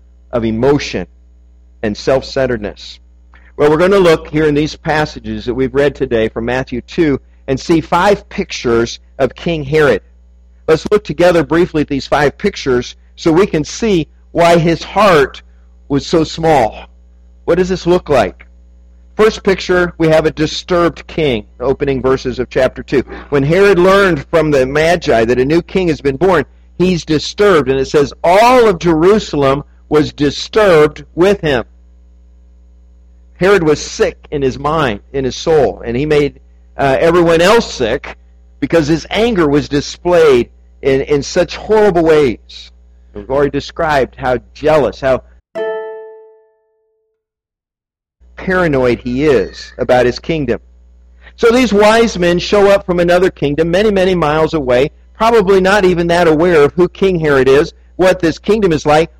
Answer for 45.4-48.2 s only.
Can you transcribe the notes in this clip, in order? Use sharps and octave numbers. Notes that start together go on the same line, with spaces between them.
A4 E5